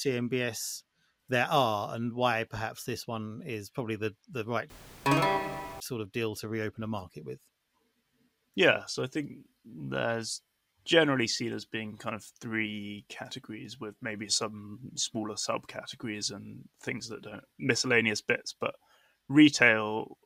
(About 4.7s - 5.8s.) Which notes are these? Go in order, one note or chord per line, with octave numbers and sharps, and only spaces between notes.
C#3
D#4
E3
G3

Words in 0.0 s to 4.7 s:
CMBS there are and why perhaps this one is probably the, the right